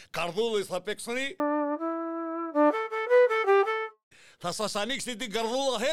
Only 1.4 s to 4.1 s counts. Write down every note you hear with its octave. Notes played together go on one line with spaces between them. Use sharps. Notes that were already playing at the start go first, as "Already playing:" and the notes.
Already playing: D4
E4
D4
A4
A4
B4
A4
G4
A4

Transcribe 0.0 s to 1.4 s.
Καρδούλες θα παίξουν